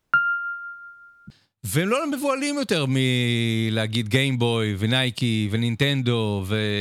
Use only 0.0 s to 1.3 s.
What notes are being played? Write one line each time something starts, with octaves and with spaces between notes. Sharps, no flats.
F6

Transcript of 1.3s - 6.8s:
והם לא מבוהלים יותר מלהגיד גיימבוי ונייקי ונינטנדו ו...